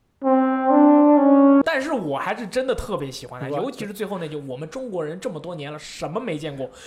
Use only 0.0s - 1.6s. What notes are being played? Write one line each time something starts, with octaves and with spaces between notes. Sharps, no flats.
C4
D4
C#4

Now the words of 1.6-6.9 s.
但是我还是真的特别喜欢它，尤其是最后那句“我们中国人这么多年了，什么没见过”，